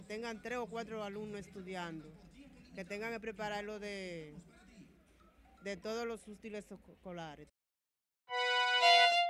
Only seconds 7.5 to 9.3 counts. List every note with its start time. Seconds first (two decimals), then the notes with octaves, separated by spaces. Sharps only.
8.30 B4 F#5 B5
8.82 F5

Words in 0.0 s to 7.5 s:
tengan tres o cuatro alumnos estudiando, que tengan que prepararlo de, de todos los útiles escolares?